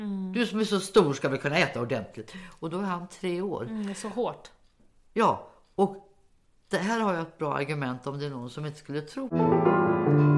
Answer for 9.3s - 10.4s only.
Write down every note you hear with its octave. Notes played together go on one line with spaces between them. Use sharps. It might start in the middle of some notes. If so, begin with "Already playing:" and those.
Already playing: E2 E3 E4
A4
A2
G4
G3 F4
A2
D3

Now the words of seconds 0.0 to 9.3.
Du som är så stor ska väl kunna äta ordentligt. Och då är han tre år. mm, det är så hårt. Ja, och det här har jag ett bra argument om det är någon som inte skulle tro